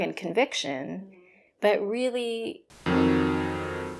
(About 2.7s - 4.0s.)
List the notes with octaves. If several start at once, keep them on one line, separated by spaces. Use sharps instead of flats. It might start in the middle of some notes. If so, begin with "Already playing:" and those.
F2 D#3 F#3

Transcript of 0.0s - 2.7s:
in conviction, mm-hmm. But really